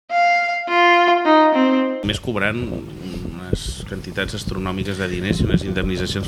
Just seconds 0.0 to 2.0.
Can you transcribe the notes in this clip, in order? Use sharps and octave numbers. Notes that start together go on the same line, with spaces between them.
F5
F4
D#4
C4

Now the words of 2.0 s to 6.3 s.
més cobrant unes quantitats astronòmiques de diners i unes indemnitzacions